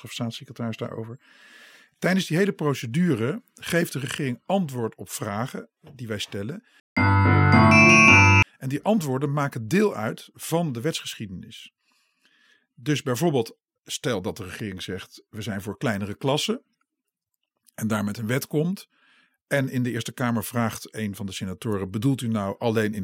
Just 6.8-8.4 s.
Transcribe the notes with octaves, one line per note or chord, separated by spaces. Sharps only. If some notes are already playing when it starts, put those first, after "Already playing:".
G2 C7
D3
A2 C7
D7 E7
F3
D#7 F7
G2 D#7 F7